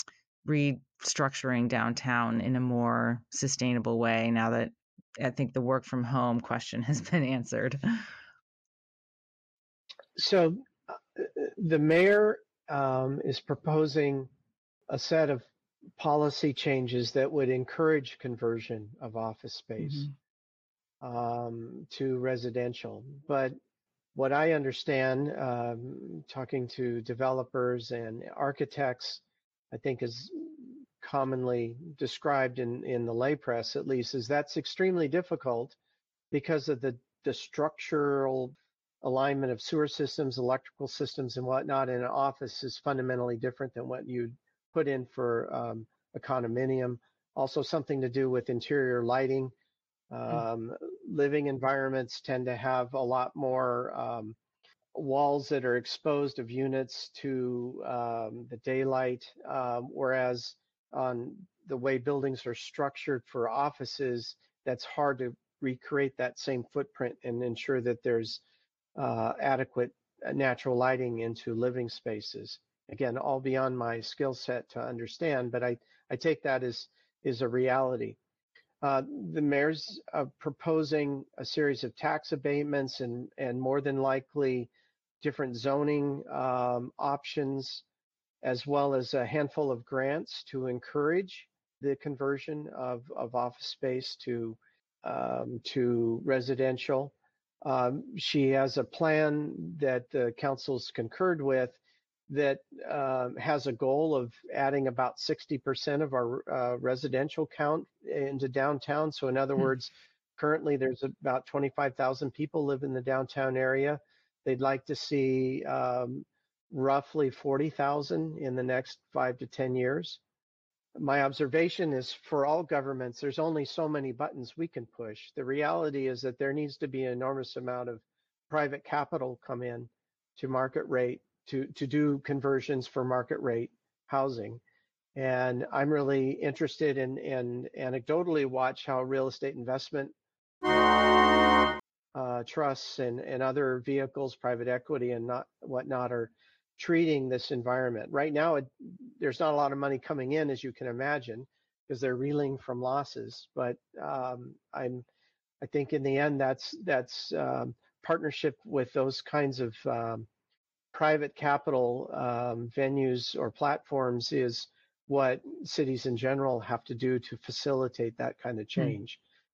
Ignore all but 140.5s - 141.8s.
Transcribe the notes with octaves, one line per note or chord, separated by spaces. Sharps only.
D2 D#4 F#4 C6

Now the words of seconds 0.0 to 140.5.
restructuring downtown in a more sustainable way? Now that I think the work from home question has been answered. So uh, the mayor um, is proposing a set of policy changes that would encourage conversion of office space mm-hmm. um, to residential. But what I understand, um, talking to developers and architects, I think is commonly described in, in the lay press at least, is that's extremely difficult because of the, the structural alignment of sewer systems, electrical systems, and whatnot in an office is fundamentally different than what you'd put in for um, a condominium. Also, something to do with interior lighting. Um, mm-hmm. Living environments tend to have a lot more um, walls that are exposed of units to um, the daylight, um, whereas on the way buildings are structured for offices, that's hard to recreate that same footprint and ensure that there's adequate uh, natural lighting into living spaces. Again, all beyond my skill set to understand, but I, I take that as is a reality. Uh, the mayor's uh, proposing a series of tax abatements and, and more than likely different zoning um, options, as well as a handful of grants to encourage the conversion of, of office space to um, to residential. Um, she has a plan that the council's concurred with that uh, has a goal of adding about 60% of our uh, residential count into downtown. So, in other hmm. words, currently there's about 25,000 people live in the downtown area. They'd like to see um, roughly 40,000 in the next five to 10 years. My observation is for all governments, there's only so many buttons we can push. The reality is that there needs to be an enormous amount of private capital come in to market rate to, to do conversions for market rate housing. And I'm really interested in, in anecdotally watch how real estate investment